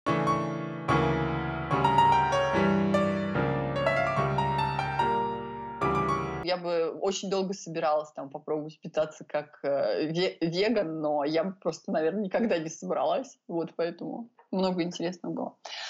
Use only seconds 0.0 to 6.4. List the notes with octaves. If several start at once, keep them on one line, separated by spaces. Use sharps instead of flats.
C#3 E3 A3 D4 C#6
C#6
D2 C#3 E3 A#3 C#6
D2 C#3 G3 C#6
A#5
A#5
G5
C#5
G2 E3 G3
D5
C#2 C#3 F3 A#3 D4
C#5
E5
F5
D6
C#2 C#3 G3 C#6
A#5
A5
G5
A#2 G3 A#3 A#5
D2 C#3 E3 G3 D6
D6
C#6